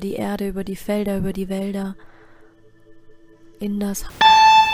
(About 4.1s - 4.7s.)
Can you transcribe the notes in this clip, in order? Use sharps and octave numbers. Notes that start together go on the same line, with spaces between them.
A5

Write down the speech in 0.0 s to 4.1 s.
die Erde, über die Felder, über die Wälder, in das